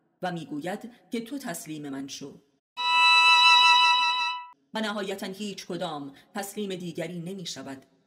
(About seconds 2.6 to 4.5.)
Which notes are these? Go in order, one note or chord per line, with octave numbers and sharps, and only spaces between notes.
B5 E6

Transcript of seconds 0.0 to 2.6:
و می گوید که تو تسلیم من شو